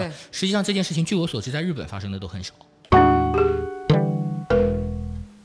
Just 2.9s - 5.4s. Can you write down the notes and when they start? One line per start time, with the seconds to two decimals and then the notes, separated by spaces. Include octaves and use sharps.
2.92 D#2 A2 G#3 D4 F#4 F#5 C#6
3.34 G4 G#4
3.89 D3 E3 G3
4.50 E1 G#3 A#4 B4